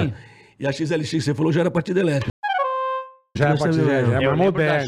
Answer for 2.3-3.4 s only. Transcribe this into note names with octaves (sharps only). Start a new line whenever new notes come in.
G#5
G5
F#5
C#5
C5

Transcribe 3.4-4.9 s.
Já era partida elétrica, Eu mais lembro da moderna.